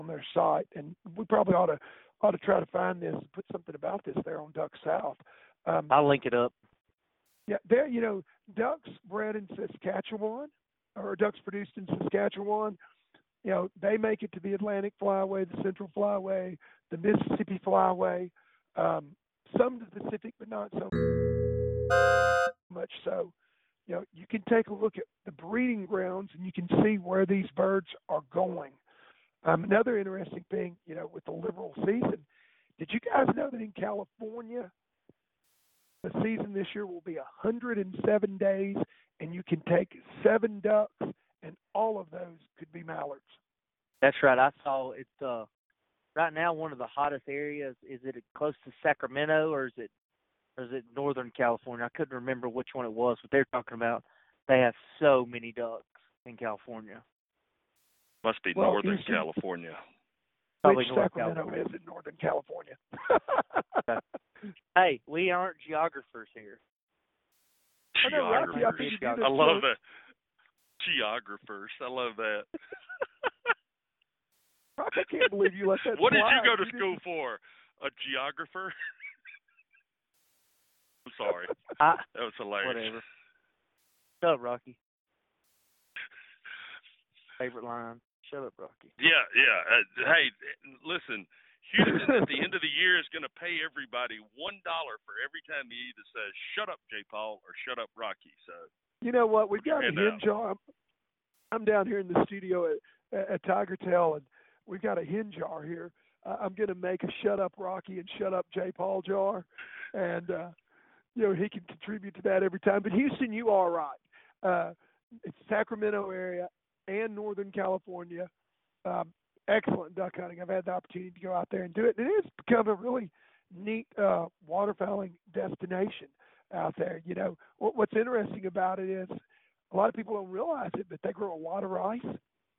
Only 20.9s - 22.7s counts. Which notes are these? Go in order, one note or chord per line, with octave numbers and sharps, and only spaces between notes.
E2 A#2 G#4 B4
C5 F5 D#6 F#6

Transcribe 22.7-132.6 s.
much so. You know, you can take a look at the breeding grounds and you can see where these birds are going. Um, another interesting thing, you know, with the liberal season, did you guys know that in California, the season this year will be 107 days, and you can take seven ducks, and all of those could be mallards. That's right. I saw it's uh right now one of the hottest areas. Is it close to Sacramento or is it or is it Northern California? I couldn't remember which one it was, but they're talking about they have so many ducks in California. Must be Well, Northern Houston- California. Probably Which North Sacramento California. is in Northern California. Hey, we aren't geographers here. I I think you do Geographers. I love for- that. Geographers. I love that. I can't believe you let that what did you go to didn't- school for? A geographer? I'm sorry. I, That was hilarious. whatever. Shut up, Rocky. Favorite line. Shut up, Rocky. Yeah, yeah. Uh, hey, listen, Houston at the end of the year is going to pay everybody one dollar for every time he either says "Shut up, J. Paul" or "Shut up, Rocky." So You know what? We've got a hand out. hinge jar. I'm, I'm down here in the studio at, at, at Tiger Tail, and we've got a hinge jar here. Uh, I'm going to make a "Shut Up, Rocky" and "Shut Up, J. Paul" jar, and uh, you know he can contribute to that every time. But Houston, you are right. Uh, it's Sacramento area and Northern California. Um, excellent duck hunting. I've had the opportunity to go out there and do it. And it has become a really neat uh, waterfowling destination out there. You know, what, what's interesting about it is a lot of people don't realize it, but they grow a lot of rice.